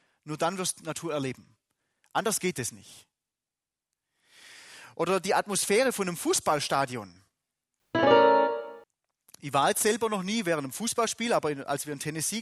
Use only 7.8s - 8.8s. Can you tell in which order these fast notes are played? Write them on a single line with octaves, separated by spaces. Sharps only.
E4 A3 C#4 D5 A#4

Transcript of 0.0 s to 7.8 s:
Nur dann wirst du Natur erleben. Anders geht es nicht. Oder die Atmosphäre von einem Fußballstadion.